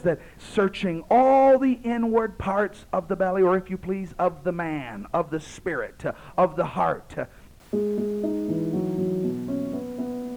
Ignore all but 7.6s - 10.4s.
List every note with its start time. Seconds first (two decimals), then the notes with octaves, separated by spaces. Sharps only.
7.73 G#3
7.98 G#3
8.23 D#4
8.48 E3
8.73 F#3
8.98 F#3
9.24 B2
9.48 C#4
9.73 B3
9.98 B3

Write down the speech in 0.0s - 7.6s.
that searching all the inward parts of the belly or if you please of the man of the spirit uh, of the heart